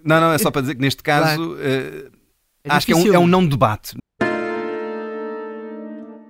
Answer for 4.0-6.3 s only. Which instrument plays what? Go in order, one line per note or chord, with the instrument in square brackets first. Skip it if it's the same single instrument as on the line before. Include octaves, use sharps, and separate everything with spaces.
[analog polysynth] A3 A#3 D4 [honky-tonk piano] D#4 [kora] F4 [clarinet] A4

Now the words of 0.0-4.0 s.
Não, não, é só para dizer que neste caso. Claro. Uh, é acho que é um, é um não debate.